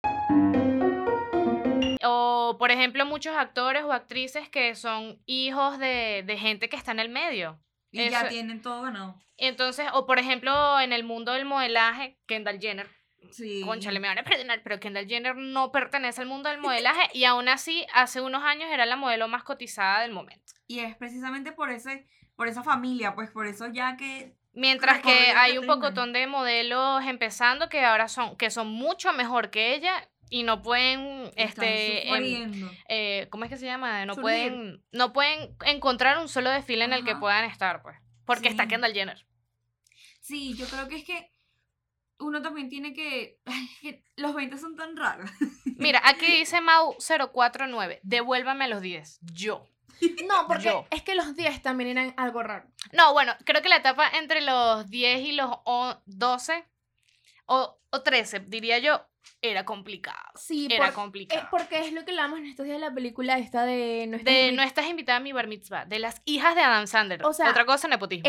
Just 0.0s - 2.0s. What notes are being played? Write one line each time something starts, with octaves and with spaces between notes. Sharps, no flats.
G#5
G2
C4
F#4
A#4
F4
A#3
C4
F7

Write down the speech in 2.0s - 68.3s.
O, por ejemplo, muchos actores o actrices que son hijos de, de gente que está en el medio. Y ya tienen todo ganado. Entonces, o por ejemplo, en el mundo del modelaje, Kendall Jenner, Sí. conchale, me van a perdonar, pero Kendall Jenner no pertenece al mundo del modelaje y aún así, hace unos años era la modelo más cotizada del momento. Y es precisamente por ese, por esa familia, pues por eso ya que. Mientras que hay un pocotón de modelos empezando que ahora son, que son mucho mejor que ella y no pueden, este, em, eh, ¿cómo es que se llama? No Surgir. pueden, no pueden encontrar un solo desfile en el que Ajá. puedan estar, pues. Porque está Sí. Kendall Jenner. Sí, yo creo que es que uno también tiene que. Es los 20 son tan raros. Mira, aquí dice Mau049, devuélvame a los 10. Yo. No, porque Yo. es que los 10 también eran algo raro. No, bueno, creo que la etapa entre los 10 y los o- 12 o, o 13, diría yo, era complicado. Sí, Era por- complicado. eh, porque es lo que hablamos en estos días de la película esta de nuestra De no estás invitada a mi bar mitzvah, de las hijas de Adam Sandler. O sea, Otra cosa, nepotismo.